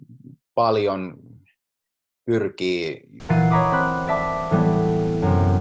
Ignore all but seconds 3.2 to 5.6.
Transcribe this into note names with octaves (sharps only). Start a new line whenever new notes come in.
A#2 E3 F#5 A6 C7 D#7
C#5 D#5 A#5 B5 D6 D#6
C4 C5 B5 F#6
D5 E5 A5 D6
A2 E3 G3 B3
F#2 C3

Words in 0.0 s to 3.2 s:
paljon pyrkii